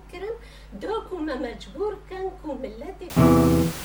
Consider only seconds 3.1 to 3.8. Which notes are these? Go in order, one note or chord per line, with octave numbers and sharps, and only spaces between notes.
E2 C3 E3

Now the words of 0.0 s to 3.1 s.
کرن. دا کو ما مجبور کن. کو ملت